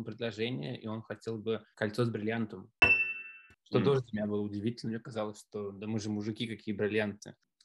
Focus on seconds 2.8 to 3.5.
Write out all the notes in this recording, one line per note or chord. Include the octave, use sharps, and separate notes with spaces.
E7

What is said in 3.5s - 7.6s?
Что mm. тоже для меня было удивительно. Мне казалось, что да мы же мужики, какие бриллианты.